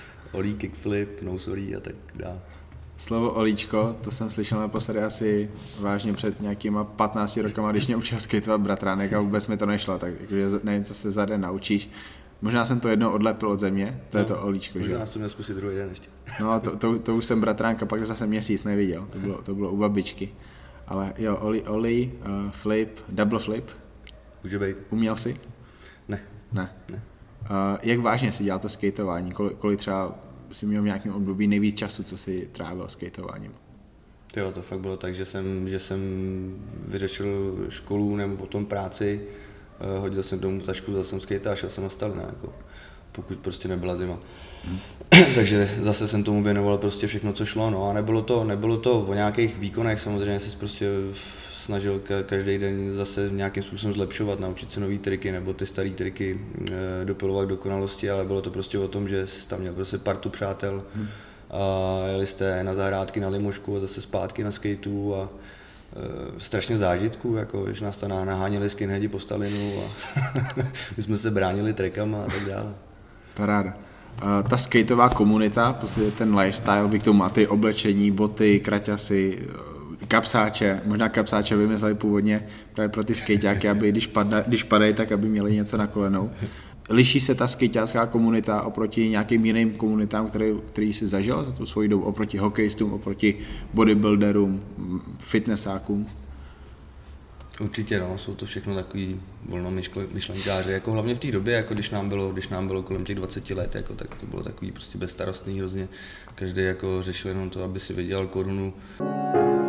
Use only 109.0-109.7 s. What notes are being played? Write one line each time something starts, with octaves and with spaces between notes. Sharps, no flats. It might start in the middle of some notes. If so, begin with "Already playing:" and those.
Already playing: D3 G#3 C#4 F#4
D3 G#3 F4 G#4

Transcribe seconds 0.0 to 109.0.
Olí, kickflip, nosolí a tak dále. Slovo olíčko, to jsem slyšel naposledy asi vážně před nějakýma 15 rokama, když mě učil skateovat bratránek a vůbec mi to nešlo, tak jakože nevím, co se za den naučíš. Možná jsem to jedno odlepil od země, to no, je to olíčko. Možná že? jsem měl zkusit druhý den ještě. No to, to, to, už jsem bratránka pak zase měsíc neviděl, to bylo, to bylo u babičky. Ale jo, oli, oli, uh, flip, double flip. Může být. Uměl jsi? Ne. Ne. ne. Uh, jak vážně si dělal to skateování? Kolik, kolik třeba si měl v nějakém období nejvíc času, co si trávil skateováním? Jo, to fakt bylo tak, že jsem, že jsem vyřešil školu nebo potom práci, uh, hodil jsem domů tašku, vzal jsem skate a šel jsem na Stalina, jako, pokud prostě nebyla zima. Hmm. Takže zase jsem tomu věnoval prostě všechno, co šlo, no a nebylo to, nebylo to o nějakých výkonech, samozřejmě se prostě snažil každý den zase nějakým způsobem zlepšovat, naučit se nové triky nebo ty staré triky e, dopilovat k dokonalosti, ale bylo to prostě o tom, že tam měl prostě partu přátel hmm. a jeli jste na zahrádky na limošku a zase zpátky na skateu a e, strašně zážitků, jako že nás tam naháněli skinheadi po Stalinu a my jsme se bránili trekama a tak dále. Paráda. Ta skateová komunita, prostě ten lifestyle, vy k tomu máte oblečení, boty, kraťasy, kapsáče, možná kapsáče vymysleli původně právě pro ty skejťáky, aby když, padne, když padají, tak aby měli něco na kolenou. Liší se ta skejťácká komunita oproti nějakým jiným komunitám, který, který si zažil za tu svoji dobu, oproti hokejistům, oproti bodybuilderům, fitnessákům? Určitě no, jsou to všechno takový volnomyšlenkáři, jako hlavně v té době, jako když nám bylo, když nám bylo kolem těch 20 let, jako, tak to bylo takový prostě bezstarostný hrozně. Každý jako řešil jenom to, aby si vydělal korunu,